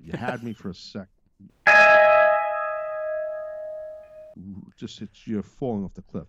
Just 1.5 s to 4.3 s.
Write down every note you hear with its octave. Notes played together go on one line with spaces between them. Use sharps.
D#5 E5 G#5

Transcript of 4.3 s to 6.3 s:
Just it's, you're falling off the cliff.